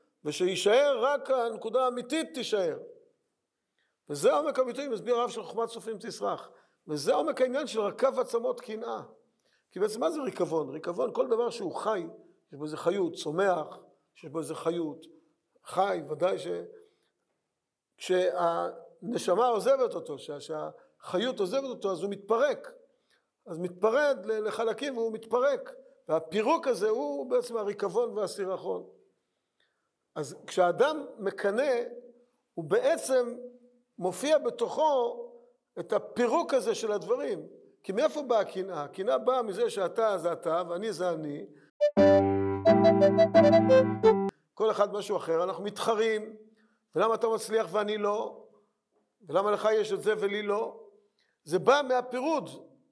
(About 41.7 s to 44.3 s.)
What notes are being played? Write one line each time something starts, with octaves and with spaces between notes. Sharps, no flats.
D5
G2 G3 D4 G4 D5
A2 G3 E4 G4 E5
E5
D5
E5
A2 G3 E4 G4 E5
D5
E5
C5
G3 A4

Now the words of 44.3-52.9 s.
כל אחד משהו אחר, אנחנו מתחרים, ולמה אתה מצליח ואני לא, ולמה לך יש את זה ולי לא. זה בא מהפירוד,